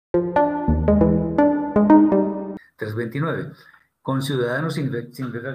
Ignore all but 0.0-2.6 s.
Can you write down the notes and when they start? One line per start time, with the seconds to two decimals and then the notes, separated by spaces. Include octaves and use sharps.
0.14 F3
0.36 D4
0.68 D#2
0.88 G#3
1.01 E3
1.38 D4
1.76 G#3
1.90 D#4
2.12 G3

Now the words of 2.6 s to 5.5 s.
3:29. Con ciudadanos significa